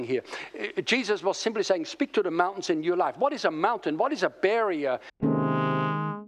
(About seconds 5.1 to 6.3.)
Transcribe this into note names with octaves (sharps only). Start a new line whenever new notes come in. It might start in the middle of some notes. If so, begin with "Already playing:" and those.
C3 D#3 G#3 A#3 C#4 A4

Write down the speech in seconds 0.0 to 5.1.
here. Uh, Jesus was simply saying, Speak to the mountains in your life. What is a mountain? What is a barrier